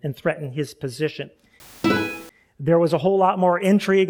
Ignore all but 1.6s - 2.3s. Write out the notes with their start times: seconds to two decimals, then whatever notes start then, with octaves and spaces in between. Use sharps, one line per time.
1.84 E4
1.90 B4
1.96 G#5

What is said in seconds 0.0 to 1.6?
and threaten his position.